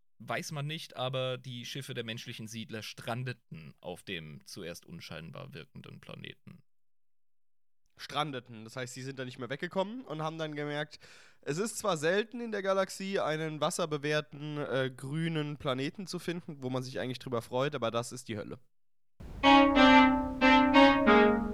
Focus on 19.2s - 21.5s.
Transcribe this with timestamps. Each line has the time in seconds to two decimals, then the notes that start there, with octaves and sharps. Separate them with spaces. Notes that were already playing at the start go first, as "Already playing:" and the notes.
19.43 C#4 D#4
19.76 C4 D4
20.41 C4 D4
20.74 C#4 D#4
21.06 G#3 A#3